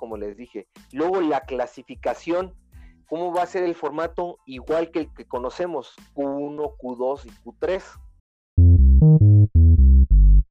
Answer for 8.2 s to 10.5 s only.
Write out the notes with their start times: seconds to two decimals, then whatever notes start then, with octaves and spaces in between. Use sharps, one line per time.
8.58 F2
8.78 C2
9.02 D#3
9.21 G#2
9.55 E2
9.78 C2
10.11 G1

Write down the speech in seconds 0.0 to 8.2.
Como les dije. Luego la clasificación ¿Cómo va a ser el formato? Igual que el que conocemos, Q1, Q2 y Q3.